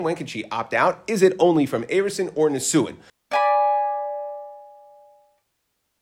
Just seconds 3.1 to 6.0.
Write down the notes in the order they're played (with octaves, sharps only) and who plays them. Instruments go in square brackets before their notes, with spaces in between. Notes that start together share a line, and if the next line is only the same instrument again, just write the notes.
[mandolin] D5 G#5 B5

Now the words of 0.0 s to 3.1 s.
When can she opt out? Is it only from Erison or Nisuin?